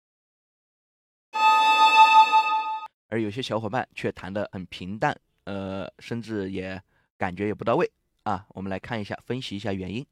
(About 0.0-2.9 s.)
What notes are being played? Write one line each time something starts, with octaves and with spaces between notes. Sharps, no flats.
A5 D#6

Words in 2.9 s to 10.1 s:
而有些小伙伴却弹得很平淡，呃，甚至也感觉也不到位啊。我们来看一下，分析一下原因。